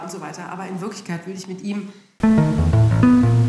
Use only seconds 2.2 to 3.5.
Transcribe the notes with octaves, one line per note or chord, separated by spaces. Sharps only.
A3
D#3
E2
A2
A1
B3
A#2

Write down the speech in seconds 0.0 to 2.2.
und so weiter. Aber in Wirklichkeit würde ich mit ihm